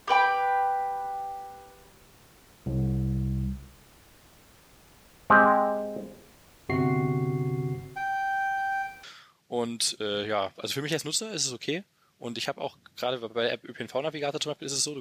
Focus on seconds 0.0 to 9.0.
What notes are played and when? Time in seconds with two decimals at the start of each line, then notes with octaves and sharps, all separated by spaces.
0.08 G4 B4 G5 B5
2.66 C2
5.30 G#3 C4 G4
6.69 G1 C3 F#4 C7
7.96 G5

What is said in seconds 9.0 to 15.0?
Und äh, ja, also für mich als Nutzer ist es okay. Und ich habe auch gerade bei der App ÖPNV-Navigator zum Beispiel ist es so, du